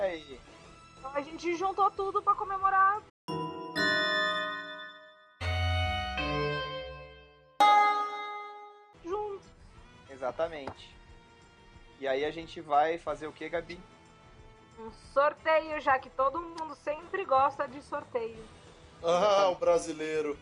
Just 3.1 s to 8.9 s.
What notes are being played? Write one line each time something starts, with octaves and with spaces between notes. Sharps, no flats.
E3 F#4 A#4 B5
A#1 G3 D#5 E5 C6 F#6 A6 A#6
F2 D#5 F#5
C2
D3 C5
G#4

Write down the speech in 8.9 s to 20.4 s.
junto. Exatamente. E aí a gente vai fazer o que, Gabi? Um sorteio, já que todo mundo sempre gosta de sorteio. Ah, o brasileiro.